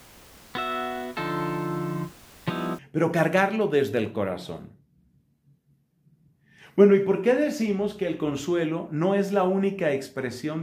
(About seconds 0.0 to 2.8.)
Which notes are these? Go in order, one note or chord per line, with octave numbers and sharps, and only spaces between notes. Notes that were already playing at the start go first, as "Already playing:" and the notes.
B3 F#4 E5
D3 F3 D#4 F4 A4
F3 G3 B3 D#4 E4